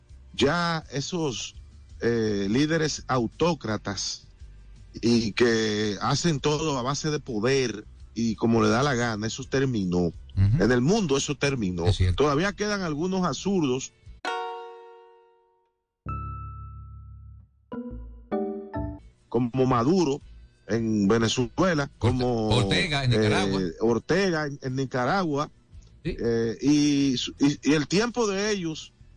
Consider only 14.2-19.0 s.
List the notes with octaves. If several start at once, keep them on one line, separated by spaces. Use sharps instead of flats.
F#4 A#4
C#2 G#2 E6
A#3 B3 B4
A1
G#3 A3 D#4 G4 D5 F#5
B1 E2 A2 D4 E5 A5